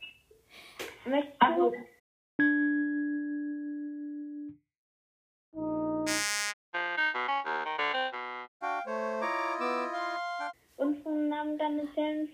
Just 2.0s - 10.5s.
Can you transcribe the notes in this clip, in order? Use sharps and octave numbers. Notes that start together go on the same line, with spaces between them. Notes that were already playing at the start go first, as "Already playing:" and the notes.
D4 G#6
A#1 D#4
G#3
F3
D#4
B2
C#4
D#2
D#3
D3
C4
B2
D4 F#4 F5 G5
A3 C5 C#5
E4 F4 C#5 D#5 A#5 D6
B3 D6 E6
F5 C6
D4 G5